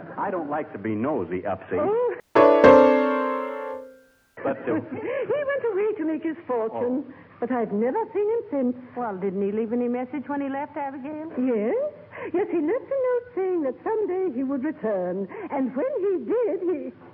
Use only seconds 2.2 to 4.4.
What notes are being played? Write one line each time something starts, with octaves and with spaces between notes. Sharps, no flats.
D4 E4 A4 B4 C#5
C4 D4 A4 A#4 C5 C#5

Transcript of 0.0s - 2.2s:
I don't like to be nosy, Upsy, Oh.